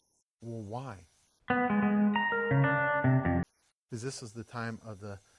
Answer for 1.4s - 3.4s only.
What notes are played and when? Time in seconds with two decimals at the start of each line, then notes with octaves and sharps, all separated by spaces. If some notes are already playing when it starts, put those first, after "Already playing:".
1.50 B3
1.70 G#3
1.83 G#3
2.16 A#5
2.32 A#4
2.51 C#3
2.64 D4
3.04 C3
3.25 F2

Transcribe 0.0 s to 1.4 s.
Well, why?